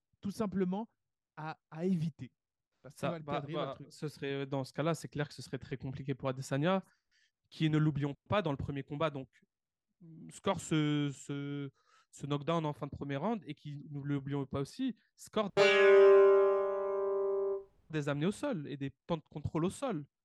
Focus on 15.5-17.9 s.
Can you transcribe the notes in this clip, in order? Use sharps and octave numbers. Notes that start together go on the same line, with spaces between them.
G3 G#3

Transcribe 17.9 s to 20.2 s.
des amenés au sol et des temps de contrôle au sol